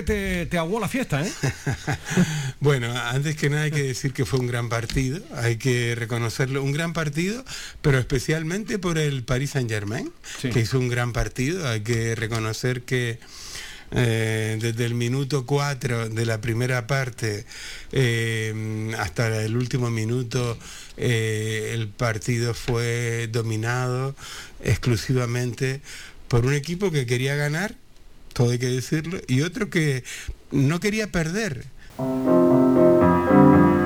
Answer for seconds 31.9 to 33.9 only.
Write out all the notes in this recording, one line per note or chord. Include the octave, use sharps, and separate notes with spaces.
C3
F3 C4 D#4
C3
F3 C4 D#4
F2
D3 G3 C4
F2